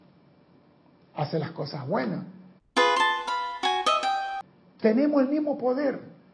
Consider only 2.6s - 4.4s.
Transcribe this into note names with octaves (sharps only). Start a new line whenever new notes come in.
F4 G#4 B4
A5 C6
F5 B5
F#4 G#5
D#5 E5
G5